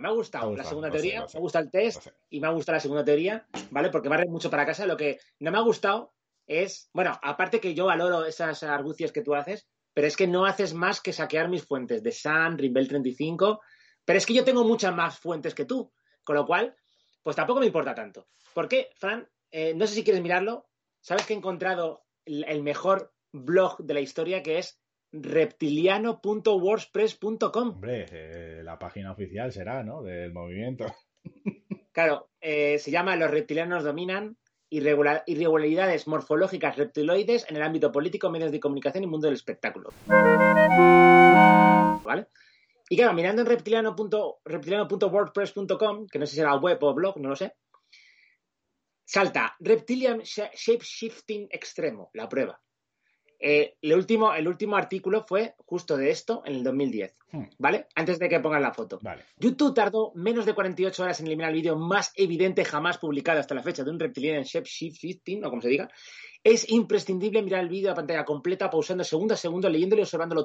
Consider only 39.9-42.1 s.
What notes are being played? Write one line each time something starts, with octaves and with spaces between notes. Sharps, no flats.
F3 G#3 D#4 C5
A#4
C5
D#5
F3 C4 F4 F#5
F3 G#3 D#4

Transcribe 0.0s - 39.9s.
Me ha gustado Me la gusta, segunda sé, teoría, sé, me gusta el test y me ha gustado la segunda teoría, ¿vale? Porque barre mucho para casa. Lo que no me ha gustado es, bueno, aparte que yo valoro esas argucias que tú haces, pero es que no haces más que saquear mis fuentes de Sun, Rimbel 35, pero es que yo tengo muchas más fuentes que tú, con lo cual, pues tampoco me importa tanto. ¿Por qué, Fran? Eh, no sé si quieres mirarlo. ¿Sabes que he encontrado el mejor blog de la historia que es reptiliano.wordpress.com? Hombre, eh, la página oficial será, ¿no? Del movimiento. Claro, eh, se llama Los reptilianos dominan irregula- irregularidades morfológicas reptiloides en el ámbito político, medios de comunicación y mundo del espectáculo,